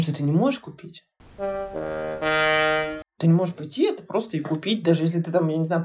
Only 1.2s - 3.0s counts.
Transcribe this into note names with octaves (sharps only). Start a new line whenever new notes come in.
G3
D#2
D#3